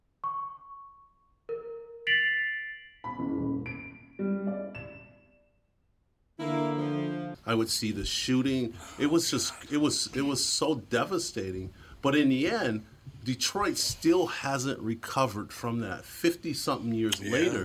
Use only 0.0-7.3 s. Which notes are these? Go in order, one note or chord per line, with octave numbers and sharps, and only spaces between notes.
C#6
A#4
A6 B6 C7 D7 F7 F#7
B5
F#1
D#1
D7
G3
D5
E7
D3 A#3 E4
F3